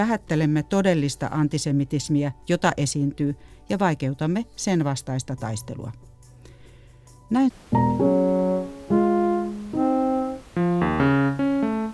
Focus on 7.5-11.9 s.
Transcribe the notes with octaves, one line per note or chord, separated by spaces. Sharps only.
E1 A#5
F#3 C#4 G#4
G#3 F4
C4 D#4
F3
D#2
C#3
C#4
A3